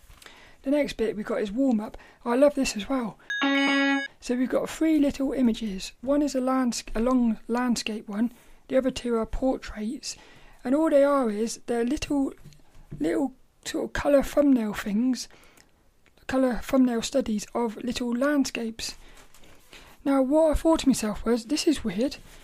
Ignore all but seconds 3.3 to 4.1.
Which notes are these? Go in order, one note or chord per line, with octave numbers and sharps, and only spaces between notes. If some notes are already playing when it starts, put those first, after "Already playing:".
Already playing: G#6
C#4
C#7 F#7
C#4